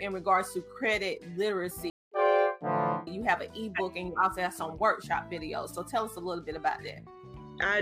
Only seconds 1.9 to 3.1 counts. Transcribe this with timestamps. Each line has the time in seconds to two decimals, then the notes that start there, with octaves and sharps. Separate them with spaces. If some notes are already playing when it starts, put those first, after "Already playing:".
2.15 F#4 G#4 C5 D5 F5 G5
2.62 A2 D3 E3 F3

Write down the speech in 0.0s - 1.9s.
in regards to credit literacy.